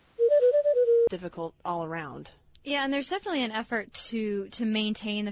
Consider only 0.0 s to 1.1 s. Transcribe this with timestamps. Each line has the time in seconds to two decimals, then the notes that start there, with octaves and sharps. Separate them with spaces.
0.19 A#4
0.30 D5
0.41 B4
0.53 D5
0.64 D5
0.75 B4
0.86 A#4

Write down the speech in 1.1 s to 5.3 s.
difficult all around. Yeah, and there's definitely an effort to to maintain the